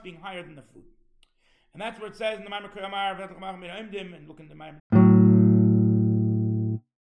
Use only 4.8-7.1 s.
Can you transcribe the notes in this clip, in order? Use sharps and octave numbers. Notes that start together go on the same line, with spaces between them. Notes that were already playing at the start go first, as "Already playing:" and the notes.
A2 F#3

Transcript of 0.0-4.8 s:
being higher than the fruit. And that's where it says in the Maimer Kuyamar, and look in the Maimer